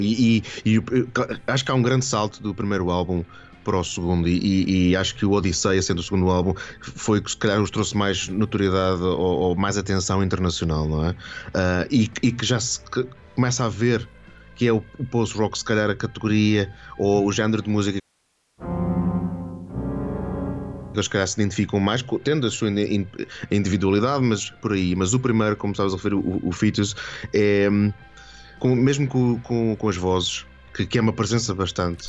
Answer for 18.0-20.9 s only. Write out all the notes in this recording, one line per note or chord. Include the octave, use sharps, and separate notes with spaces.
G1 C#2 F3 F#3 C4
F1 B1 D3 G3 G#3 C#4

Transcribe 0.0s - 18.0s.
E, e, e acho que há um grande salto do primeiro álbum para o segundo, e, e, acho que o Odisseia, sendo o segundo álbum, foi que se calhar os trouxe mais notoriedade ou, ou mais atenção internacional, não é? Uh, e, e, que já se que começa a ver que é o, o post-rock, se calhar a categoria ou o género de música que